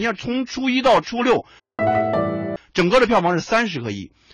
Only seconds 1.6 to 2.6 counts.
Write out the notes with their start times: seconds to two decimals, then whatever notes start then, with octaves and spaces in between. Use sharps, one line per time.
1.79 A2 E5
1.87 F#5
1.95 E5
2.13 E3 G3 D5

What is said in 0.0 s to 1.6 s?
你看，从初一到初六，